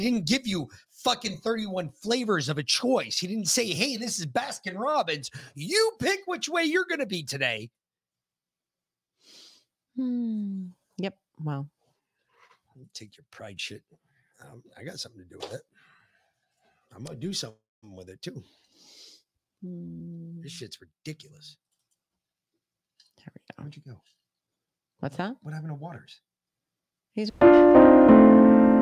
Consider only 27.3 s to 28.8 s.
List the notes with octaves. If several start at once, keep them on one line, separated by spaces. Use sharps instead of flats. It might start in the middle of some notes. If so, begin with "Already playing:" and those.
D4 F4
C4 D#4
A3 C4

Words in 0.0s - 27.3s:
didn't give you fucking 31 flavors of a choice. He didn't say, hey, this is Baskin Robbins. You pick which way you're going to be today. Hmm. Yep. Well, Take your pride shit. Um, I got something to do with it. I'm going to do something with it too. hmm, This shit's ridiculous. there we go. Where'd you go? What's that? What happened to Watters? He's